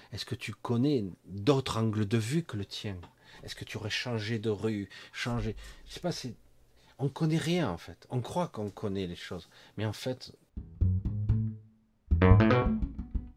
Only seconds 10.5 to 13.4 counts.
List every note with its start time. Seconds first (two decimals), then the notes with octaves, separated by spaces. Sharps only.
10.57 E2
10.81 F#2
11.05 G#2
11.29 A2
12.11 E2
12.21 F#2
12.30 G#2
12.40 A2
12.50 B2
12.66 A3
12.82 C#4
12.98 B3
13.15 B3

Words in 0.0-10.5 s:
Est-ce que tu connais d'autres angles de vue que le tien? Est-ce que tu aurais changé de rue, changé? Je sais pas, on connaît rien en fait. On croit qu'on connaît les choses, mais en fait,